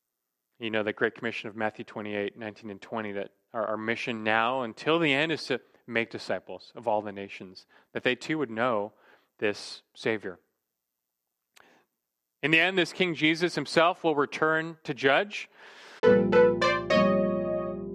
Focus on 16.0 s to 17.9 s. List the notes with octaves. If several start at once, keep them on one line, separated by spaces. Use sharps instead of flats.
C2 A#2 F3 A4 B4
A4 B4
C5 D5
C2 A#2 F3 C#5 D#5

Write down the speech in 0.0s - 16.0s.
You know, the Great Commission of Matthew 28, 19, and 20, that our, our mission now until the end is to make disciples of all the nations, that they too would know this Savior. In the end, this King Jesus himself will return to judge.